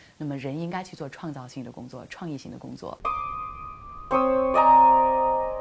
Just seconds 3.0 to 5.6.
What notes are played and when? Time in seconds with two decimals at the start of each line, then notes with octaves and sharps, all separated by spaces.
3.05 C6 D6 D#6
4.11 C4 C#5 D#6 E6
4.54 D5 D#5 G#5 A#5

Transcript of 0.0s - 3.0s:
那么，人应该去做创造性的工作、创意性的工作。